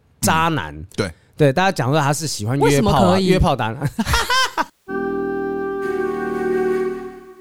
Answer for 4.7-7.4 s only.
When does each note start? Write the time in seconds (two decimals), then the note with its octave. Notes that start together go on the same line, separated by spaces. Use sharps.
4.89 E1 G4
5.83 D#1 F#4